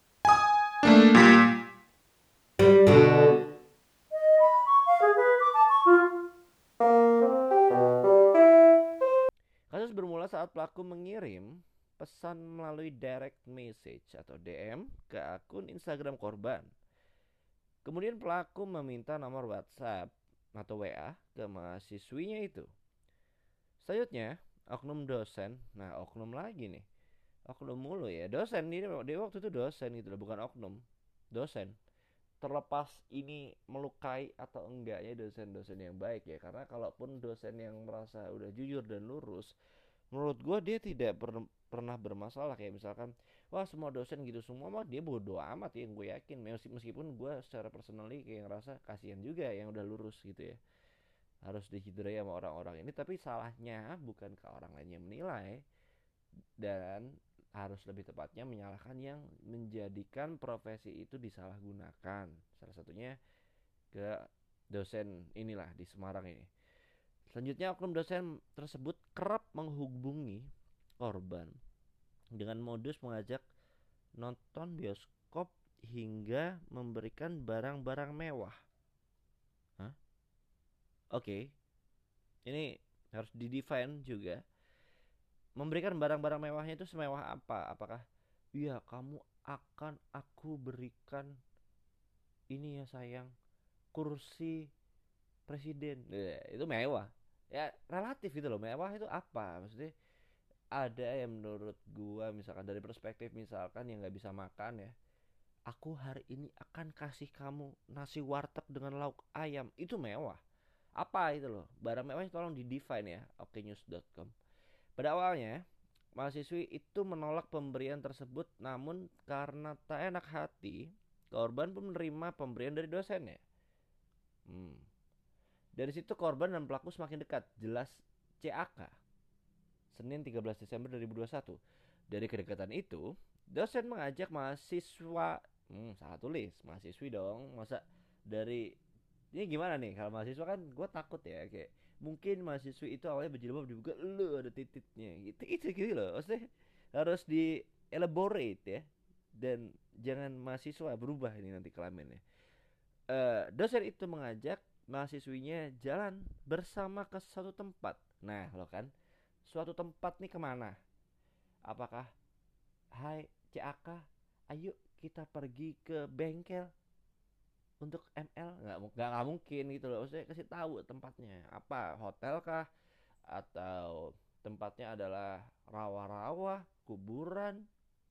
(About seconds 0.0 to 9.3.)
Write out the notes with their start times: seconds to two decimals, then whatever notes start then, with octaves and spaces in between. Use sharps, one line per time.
0.25 G#5 D#6
0.83 A3 A#3 D4
1.15 A#2 G3 B6
2.59 G3
2.87 B2 D3
4.12 D#5
4.40 B5
4.66 C#6
4.87 F5
5.02 G#4
5.17 B4
5.40 D6
5.54 A5
5.69 C#6
5.86 F4
6.80 A#3
7.21 C4
7.51 G4
7.70 B2
8.03 G3
8.34 E4
9.01 C5